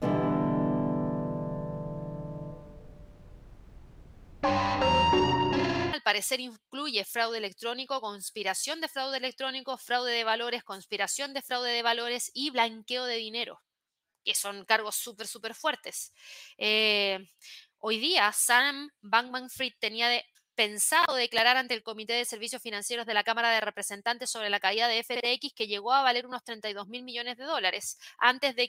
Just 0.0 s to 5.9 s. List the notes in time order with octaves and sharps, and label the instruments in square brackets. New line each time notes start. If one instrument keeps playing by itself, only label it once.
[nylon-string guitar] B2 D3 E3 G3 B3 E4
[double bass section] G2 [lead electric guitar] D4 B4 [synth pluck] C#5 G5 C6
[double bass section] E2 F#3 [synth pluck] C5 E6 [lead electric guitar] A#5
[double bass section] G2 C3 [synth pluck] D4 F#4
[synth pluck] C#4 [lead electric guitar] E4 F4